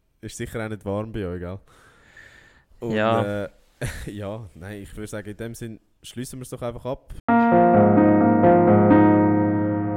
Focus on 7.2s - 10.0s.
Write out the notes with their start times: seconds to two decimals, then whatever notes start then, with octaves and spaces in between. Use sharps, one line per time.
7.28 A#3
7.52 F3
7.74 G#2
7.97 D#4
8.21 A#3
8.43 F3
8.67 G#2
8.90 D#4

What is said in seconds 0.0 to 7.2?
Ist sicher auch nicht warm bei euch, gell? Und, Ja. Äh, ja, nein, ich würde sagen, in dem Sinn schließen wir es doch einfach ab.